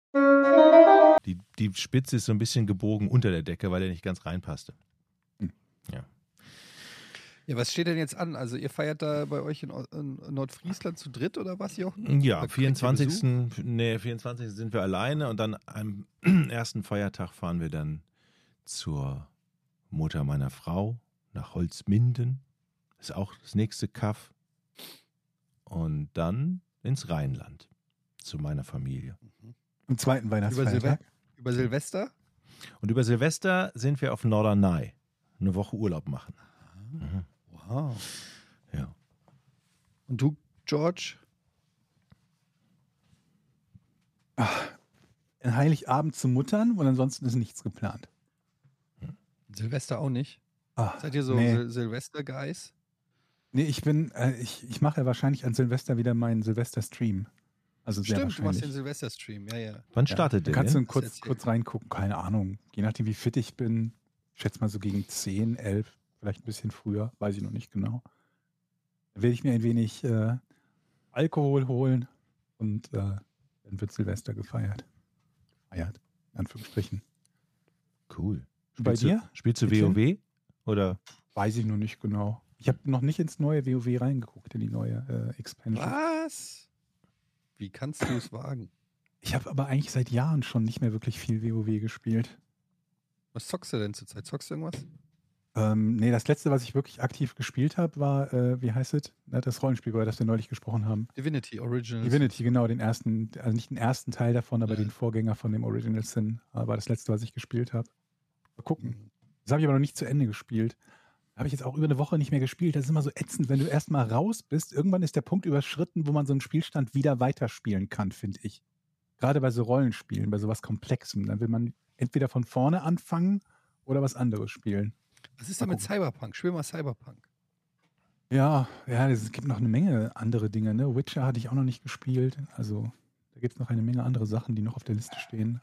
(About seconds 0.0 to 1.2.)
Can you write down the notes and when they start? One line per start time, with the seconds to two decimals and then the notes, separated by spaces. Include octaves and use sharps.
0.15 C#4
0.44 C#4
0.52 E4
0.57 D#4
0.72 E4
0.86 G4
1.00 D#4